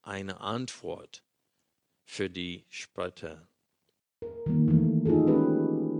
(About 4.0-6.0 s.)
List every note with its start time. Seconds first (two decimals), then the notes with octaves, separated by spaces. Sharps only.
4.22 A#4
4.46 D#3 G3 A#3
4.68 E3 G3 A3
5.05 D#4 F4 F#4 G#4 A4
5.27 G#3 C#4 F#4 G4 A4 B4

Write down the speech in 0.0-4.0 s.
eine Antwort für die Spötter.